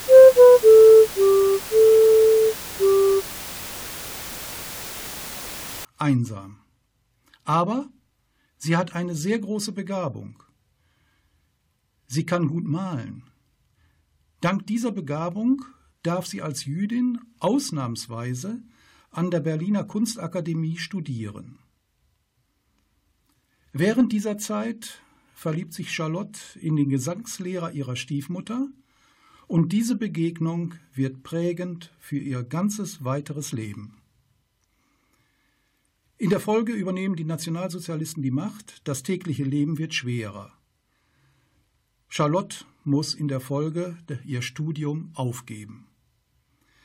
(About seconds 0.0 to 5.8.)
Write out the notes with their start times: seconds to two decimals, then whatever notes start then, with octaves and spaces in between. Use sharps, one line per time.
0.09 C5
0.36 B4
0.62 A4
1.17 G4
1.71 A4
2.80 G4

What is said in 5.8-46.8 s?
einsam. Aber sie hat eine sehr große Begabung. Sie kann gut malen. Dank dieser Begabung darf sie als Jüdin ausnahmsweise an der Berliner Kunstakademie studieren. Während dieser Zeit verliebt sich Charlotte in den Gesangslehrer ihrer Stiefmutter und diese Begegnung wird prägend für ihr ganzes weiteres Leben. In der Folge übernehmen die Nationalsozialisten die Macht, das tägliche Leben wird schwerer. Charlotte muss in der Folge ihr Studium aufgeben.